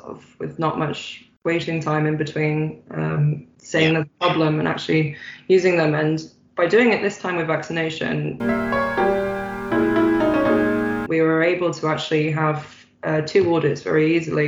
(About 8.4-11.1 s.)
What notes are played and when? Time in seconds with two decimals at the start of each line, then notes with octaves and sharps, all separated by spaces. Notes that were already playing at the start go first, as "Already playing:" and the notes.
Already playing: A#2 G3 A#3
8.49 E5
8.72 C#5
8.97 A#2 G3 A#3 G4
9.71 A#2 G#3 E4
9.96 E4
10.20 D#4
10.34 C#4
10.45 A#2 G#3 D#4